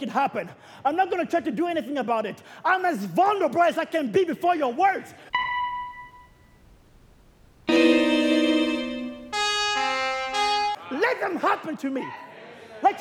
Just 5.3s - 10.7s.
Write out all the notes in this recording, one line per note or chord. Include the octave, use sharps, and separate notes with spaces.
B5
B3 D#4 E4 B4 C5 D5
G#4
C4
G#4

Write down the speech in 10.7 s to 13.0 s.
Let them happen to me. Let